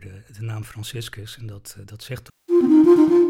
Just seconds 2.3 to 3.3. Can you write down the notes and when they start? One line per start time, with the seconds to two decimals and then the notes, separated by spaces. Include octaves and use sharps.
2.50 F4
2.62 C4
2.68 D#4
2.85 F4
2.97 D#4
3.09 F4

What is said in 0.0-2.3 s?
de, de naam Franciscus. En dat, dat zegt